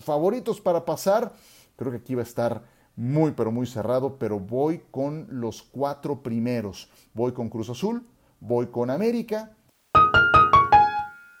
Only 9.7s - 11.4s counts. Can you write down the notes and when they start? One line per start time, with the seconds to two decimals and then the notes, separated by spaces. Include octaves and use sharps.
9.95 D#6
10.14 F6
10.34 D#6
10.53 C#6
10.72 G#5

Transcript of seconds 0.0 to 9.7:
Favoritos para pasar, creo que aquí va a estar muy pero muy cerrado, pero voy con los cuatro primeros. Voy con Cruz Azul, voy con América,